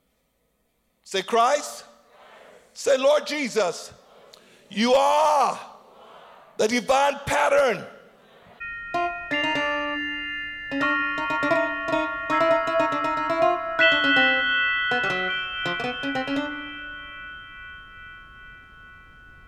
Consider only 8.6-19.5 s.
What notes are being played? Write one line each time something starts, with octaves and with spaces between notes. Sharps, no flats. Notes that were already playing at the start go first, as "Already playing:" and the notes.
Already playing: F6 A#6 D#7
F4
D4 A6 C7 F7
D#4
D4
C#4
D4 C#6 F6 A#6
D#4
D#4
D4
E4
D#4
E4
D#4
D#4 C#6 E6 G#6 C7
E4
D#4
E4
D#4
D4
D#4
D#4
E4
F4
E4 F#6 B6 E7 G7
D4
C#4
C4
B3
G3
F#3
F#6 B6 D7 G7
F3
A#3
B3
C#4
C4
C#4
D4